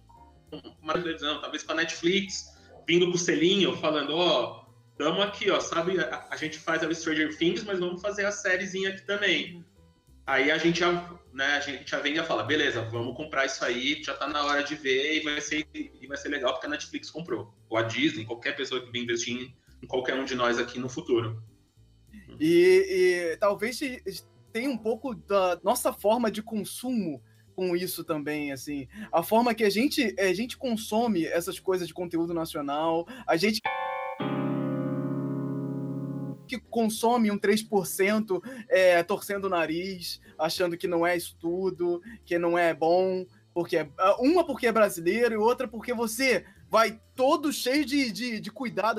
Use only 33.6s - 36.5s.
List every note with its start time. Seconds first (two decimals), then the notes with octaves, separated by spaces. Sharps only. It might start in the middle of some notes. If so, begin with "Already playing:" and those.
33.65 C5 C#5 F#5 G5 A5
34.20 C#3 F3 G#3 C4 D4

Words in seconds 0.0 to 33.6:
uma televisão, talvez com a Netflix, vindo com o selinho, falando, ó, oh, Tamo aqui, ó, sabe? A, a, gente faz a Stranger Things, mas vamos fazer a sériezinha aqui também. Aí a gente já, né, a gente já vem e fala, beleza, vamos comprar isso aí, já tá na hora de ver e vai ser, e vai ser legal porque a Netflix comprou. Ou a Disney, qualquer pessoa que vem investir em, em qualquer um de nós aqui no futuro. E, e talvez tenha um pouco da nossa forma de consumo com isso também, assim. A forma que a gente, a gente consome essas coisas de conteúdo nacional, a gente